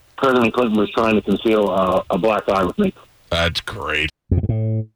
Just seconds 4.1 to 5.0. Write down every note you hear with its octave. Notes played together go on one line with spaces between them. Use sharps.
F2
B2
G2
A2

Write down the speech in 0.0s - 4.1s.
President Clinton was trying to conceal uh, a black eye with makeup. That's great.